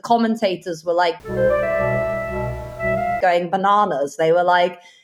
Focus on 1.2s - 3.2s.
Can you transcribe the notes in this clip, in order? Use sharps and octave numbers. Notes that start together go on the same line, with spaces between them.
C2 B2 G3 A4
C5
D5
E5
C2 B2 G3
C2 B2 G3
C2 B2 G3 E5
F5